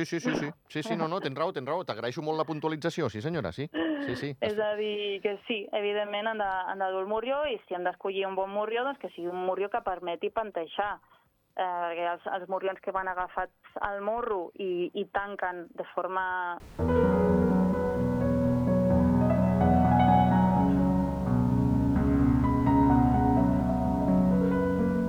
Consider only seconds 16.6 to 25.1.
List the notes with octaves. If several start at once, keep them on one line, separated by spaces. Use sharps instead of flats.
E2 A#4
B4
A#4
F#3
G#4
E2
A#4
F#3
F#3 B4
B2
E2 C#5
B2
F#3 C#5
E2
B5
B2
D#5
E5
F#3
E2 F#5
B2 F#5
G#5
F#5
F#3 G#5
F#3 A#5
C#2
F#3
F#3
B2
C#2
C#2
C#2
B2
C#2 B5
C#2 A#5
B2 F#5
C#2 F#5
F#3 E5
F#3
E5
C#2
D#5
F#3
C#3 B4
A#4
F#2 B4
A#3